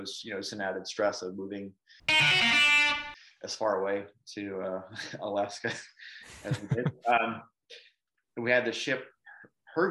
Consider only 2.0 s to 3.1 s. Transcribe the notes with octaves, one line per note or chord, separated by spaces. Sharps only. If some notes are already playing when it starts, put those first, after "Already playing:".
D#4
D3
F#4
A#3
D4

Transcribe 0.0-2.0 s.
was, you know, it's an added stress of moving